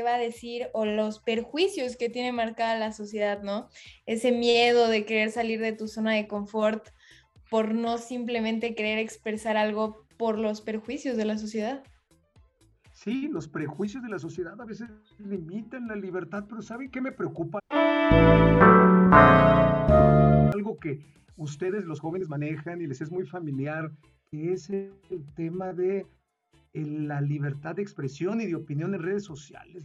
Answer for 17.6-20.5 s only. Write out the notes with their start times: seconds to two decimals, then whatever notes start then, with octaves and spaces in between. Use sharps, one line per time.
17.71 D4 E4
18.11 A1 B4
18.61 F#3 G3 A3
19.12 A#1 D3 G#3 C4 C#5 D#5 E5
19.88 D2 F4 D#5